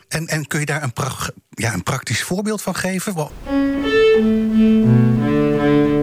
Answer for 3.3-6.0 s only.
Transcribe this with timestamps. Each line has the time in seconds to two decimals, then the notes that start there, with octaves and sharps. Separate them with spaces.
3.45 C#4
3.81 A4
4.18 A3
4.52 A3
4.83 B2
5.20 D3
5.57 D3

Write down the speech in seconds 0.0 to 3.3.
En, en kun je daar een, ja, een praktisch voorbeeld van geven?